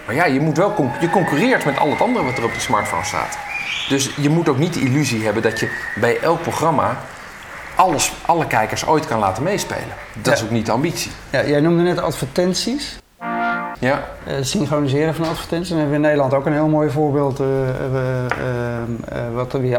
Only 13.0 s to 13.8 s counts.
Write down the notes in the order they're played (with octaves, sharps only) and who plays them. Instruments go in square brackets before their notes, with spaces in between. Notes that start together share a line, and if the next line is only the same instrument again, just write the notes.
[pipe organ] F3 A#3 D4 F4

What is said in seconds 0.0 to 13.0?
Maar ja, je, moet wel je concurreert met al het andere wat er op die smartphone staat. Dus je moet ook niet de illusie hebben dat je bij elk programma alles, alle kijkers ooit kan laten meespelen. Dat is ook niet de ambitie. Ja, jij noemde net advertenties.